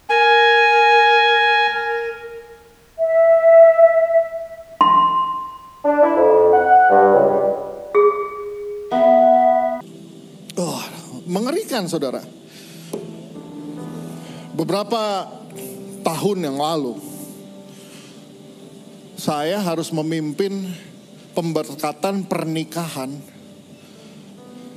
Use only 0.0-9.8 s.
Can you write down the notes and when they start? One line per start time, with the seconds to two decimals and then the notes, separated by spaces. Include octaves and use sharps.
0.10 A#4 G#5
2.99 E5
4.81 C6
5.85 D4
6.03 E4
6.16 F2
6.53 F#5
6.90 G2
7.13 C#2
7.28 G3
7.95 G#4
8.92 B3 E5 B5